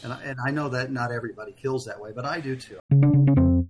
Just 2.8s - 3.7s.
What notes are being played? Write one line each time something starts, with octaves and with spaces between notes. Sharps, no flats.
C#3
D4
C#3
C#4
F2 C4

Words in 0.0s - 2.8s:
And I, and I know that not everybody feels that way, but I do too.